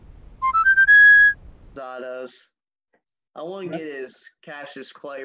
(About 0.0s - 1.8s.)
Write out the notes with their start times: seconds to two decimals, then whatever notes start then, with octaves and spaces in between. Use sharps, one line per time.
0.42 C6
0.54 E6
0.65 G6
0.76 G6
0.88 G#6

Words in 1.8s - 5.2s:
autos. I want to get his Cassius Clay